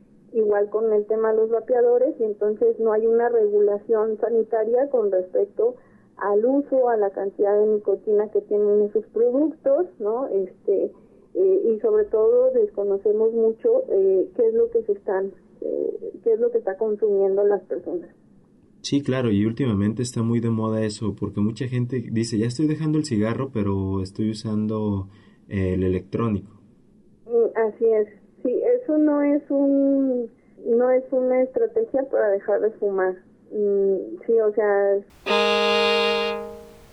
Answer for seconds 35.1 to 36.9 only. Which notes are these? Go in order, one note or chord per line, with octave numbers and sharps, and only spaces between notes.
G#3 A#4